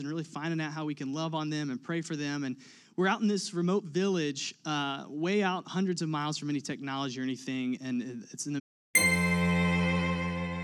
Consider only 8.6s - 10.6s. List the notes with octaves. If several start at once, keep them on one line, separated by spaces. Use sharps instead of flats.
F2 C5 C7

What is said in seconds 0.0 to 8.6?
and really finding out how we can love on them and pray for them. And we're out in this remote village, uh, way out hundreds of miles from any technology or anything, and it's in the